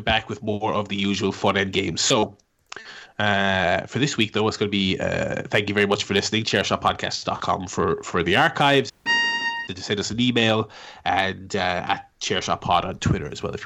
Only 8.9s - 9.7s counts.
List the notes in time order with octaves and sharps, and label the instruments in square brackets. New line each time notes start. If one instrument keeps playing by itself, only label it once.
[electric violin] A#5